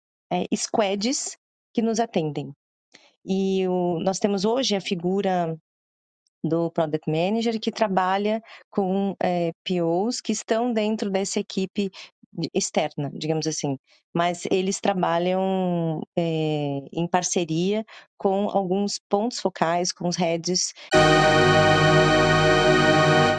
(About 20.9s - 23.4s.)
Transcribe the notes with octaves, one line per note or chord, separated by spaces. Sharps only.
G1 D#3 F#4 D#5 G5 F#6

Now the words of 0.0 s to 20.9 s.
é, squads que nos atendem. E o, nós temos hoje a figura do Product Manager que trabalha com é, POs que estão dentro dessa equipe externa, digamos assim, mas eles trabalham é, em parceria com alguns pontos focais, com os heads